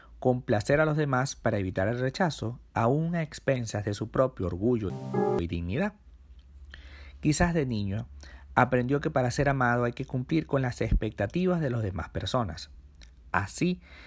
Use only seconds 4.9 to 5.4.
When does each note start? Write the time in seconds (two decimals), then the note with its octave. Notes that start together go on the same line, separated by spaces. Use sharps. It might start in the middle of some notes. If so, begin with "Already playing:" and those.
Already playing: C3 G3
5.14 B2 G3 G#4